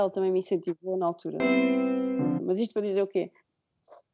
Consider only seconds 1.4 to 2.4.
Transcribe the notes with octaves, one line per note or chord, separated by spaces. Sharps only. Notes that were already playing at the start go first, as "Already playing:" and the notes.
Already playing: G3 B3 C4 E4 C5
D3 F3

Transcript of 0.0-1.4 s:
Ela também me incentivou na altura.